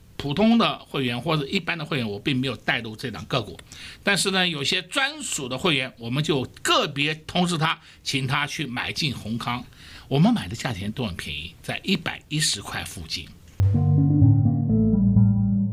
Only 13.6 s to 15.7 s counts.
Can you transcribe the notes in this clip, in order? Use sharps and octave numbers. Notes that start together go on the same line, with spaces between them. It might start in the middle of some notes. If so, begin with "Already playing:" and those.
Already playing: G2
D3 A#3
C#4
D4
A2 C#4
A#3
A1 A3
G3
A2 G3